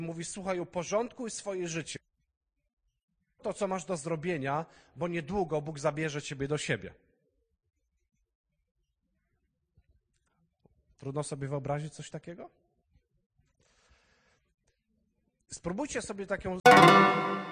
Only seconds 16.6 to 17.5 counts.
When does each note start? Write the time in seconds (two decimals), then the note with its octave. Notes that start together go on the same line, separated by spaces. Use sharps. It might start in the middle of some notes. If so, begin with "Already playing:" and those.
16.66 B3
16.71 G2
16.77 G3
16.82 F3
16.88 G3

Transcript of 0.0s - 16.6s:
mówi: Słuchaj, uporządkuj swoje życie. To, co masz do zrobienia, bo niedługo Bóg zabierze Ciebie do siebie. Trudno sobie wyobrazić coś takiego? Spróbujcie sobie taką